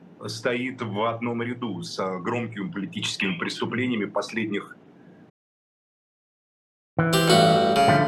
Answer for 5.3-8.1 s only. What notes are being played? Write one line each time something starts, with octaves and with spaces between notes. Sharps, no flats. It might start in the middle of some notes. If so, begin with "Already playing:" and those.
E3
C4 G4
A1 G2 F#4
C#3
D3 F3 A3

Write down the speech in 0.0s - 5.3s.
стоит в одном ряду с громкими политическими преступлениями последних